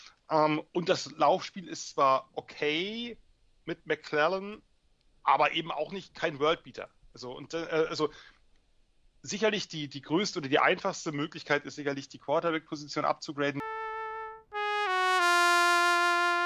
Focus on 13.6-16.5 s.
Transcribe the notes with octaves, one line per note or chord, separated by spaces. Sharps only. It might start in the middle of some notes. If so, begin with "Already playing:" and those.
Already playing: A4
G#4
F#4
F4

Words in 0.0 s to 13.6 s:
Ähm, und das Laufspiel ist zwar okay mit McClellan, aber eben auch nicht kein Worldbeater. Also, und, äh, also sicherlich die, die größte oder die einfachste Möglichkeit ist sicherlich die Quarterback-Position abzugraden.